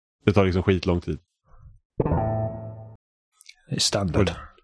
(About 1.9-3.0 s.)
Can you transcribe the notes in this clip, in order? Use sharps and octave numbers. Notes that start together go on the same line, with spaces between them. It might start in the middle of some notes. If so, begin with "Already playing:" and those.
B2
D3
E2
A2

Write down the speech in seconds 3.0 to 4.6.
Det är standard.